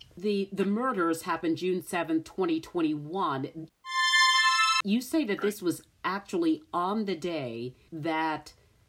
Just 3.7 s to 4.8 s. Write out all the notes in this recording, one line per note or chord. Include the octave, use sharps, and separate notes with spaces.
C6 A6
E6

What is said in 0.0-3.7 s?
The the murders happened June seventh, twenty twenty one.